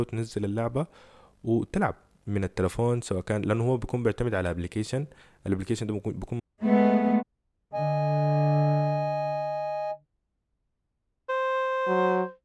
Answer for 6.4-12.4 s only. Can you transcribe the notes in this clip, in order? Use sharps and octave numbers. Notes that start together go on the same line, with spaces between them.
G#3 A3 B3
D3 D#5 G#5
C5
F#3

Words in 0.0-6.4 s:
وتنزل اللعبة وتلعب من التلفون سواء كان لأنه هو بيكون بيعتمد على application ال application ده بيكون